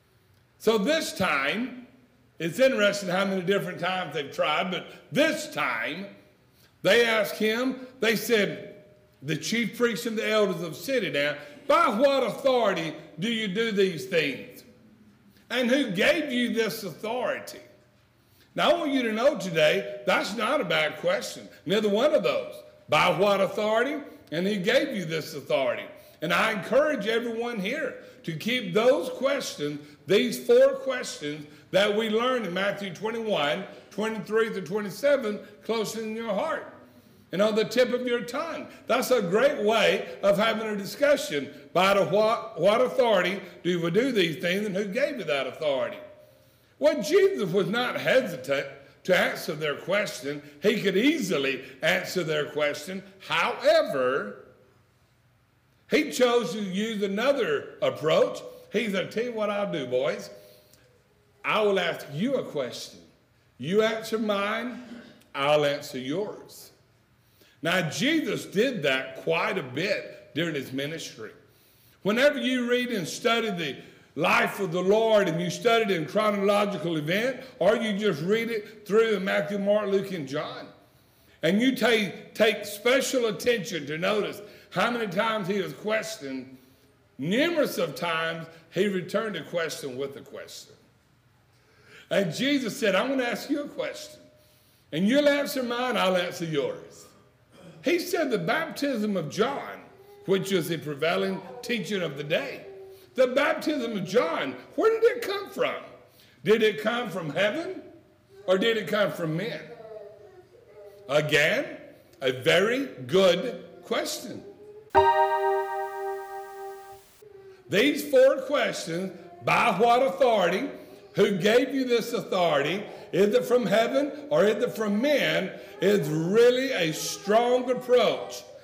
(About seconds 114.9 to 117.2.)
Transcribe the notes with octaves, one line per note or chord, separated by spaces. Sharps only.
G4 D#5 A#5